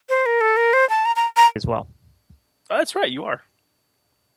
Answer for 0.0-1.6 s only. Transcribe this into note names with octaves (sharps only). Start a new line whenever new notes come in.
C5
A#4
A4
A#4
C5
A5
A#5
A#5
A#5